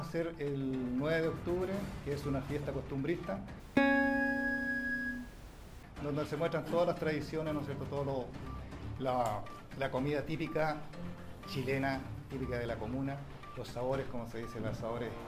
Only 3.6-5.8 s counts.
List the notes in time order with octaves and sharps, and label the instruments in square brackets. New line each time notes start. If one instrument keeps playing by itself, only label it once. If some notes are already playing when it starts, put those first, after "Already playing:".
[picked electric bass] B3 [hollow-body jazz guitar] C#4 [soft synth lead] G#6